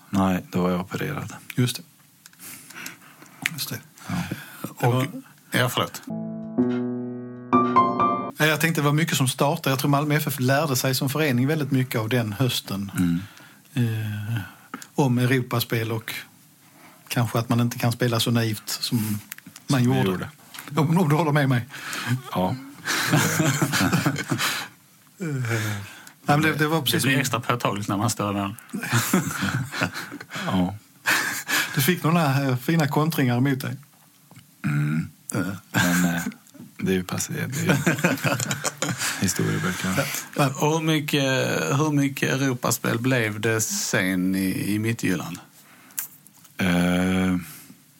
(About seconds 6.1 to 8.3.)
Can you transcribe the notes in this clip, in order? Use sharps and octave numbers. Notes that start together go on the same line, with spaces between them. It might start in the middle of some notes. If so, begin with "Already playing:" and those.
Already playing: A2 E3
B2
B2 D6
C6
D6